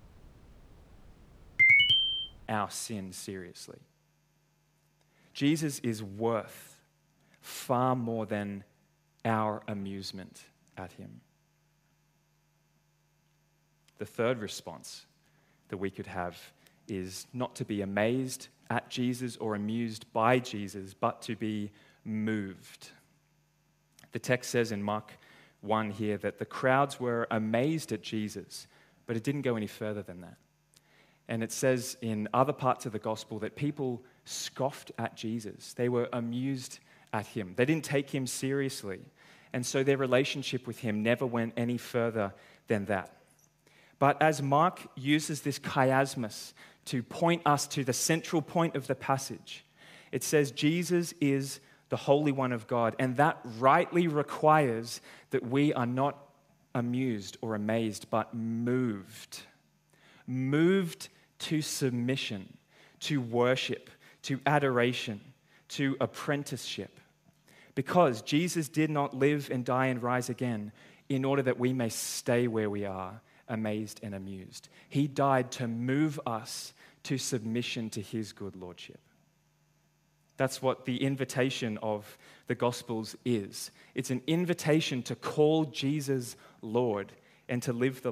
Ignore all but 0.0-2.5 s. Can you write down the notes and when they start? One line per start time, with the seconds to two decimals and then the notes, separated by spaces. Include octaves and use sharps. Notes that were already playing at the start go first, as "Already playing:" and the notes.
1.59 C7
1.69 C#7
1.80 F#7
1.90 G7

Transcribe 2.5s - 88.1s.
our sin seriously. Jesus is worth far more than our amusement at him. The third response that we could have is not to be amazed at Jesus or amused by Jesus, but to be moved. The text says in Mark 1 here that the crowds were amazed at Jesus, but it didn't go any further than that. And it says in other parts of the gospel that people scoffed at Jesus. They were amused at him. They didn't take him seriously. And so their relationship with him never went any further than that. But as Mark uses this chiasmus to point us to the central point of the passage, it says Jesus is the Holy One of God, and that rightly requires that we are not amused or amazed, but moved. Moved to submission, to worship, to adoration, to apprenticeship. Because Jesus did not live and die and rise again in order that we may stay where we are amazed and amused. He died to move us to submission to his good lordship. That's what the invitation of the Gospels is. It's an invitation to call Jesus Lord and to live the